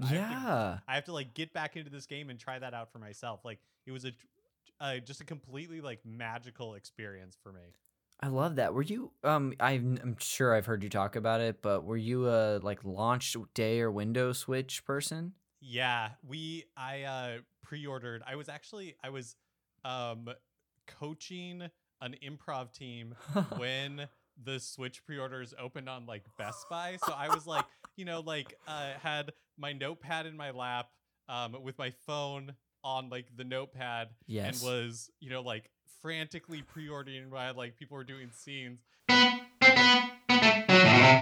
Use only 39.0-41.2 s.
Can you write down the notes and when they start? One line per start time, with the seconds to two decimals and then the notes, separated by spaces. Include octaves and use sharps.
39.09 B3
39.62 C4
39.76 B3
40.30 B3
40.42 A3
40.69 F#3
40.85 A2
40.93 B2
41.01 C3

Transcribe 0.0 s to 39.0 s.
I have, to, yeah, I have to like get back into this game and try that out for myself. Like it was a uh, just a completely like magical experience for me. I love that. Were you? Um, I'm, I'm sure I've heard you talk about it, but were you a like launch day or window switch person? Yeah, we I uh pre-ordered. I was actually I was um coaching an improv team when the Switch pre-orders opened on like Best Buy. So I was like, you know, like uh had my notepad in my lap um with my phone on like the notepad yes. and was, you know, like frantically pre-ordering while like people were doing scenes.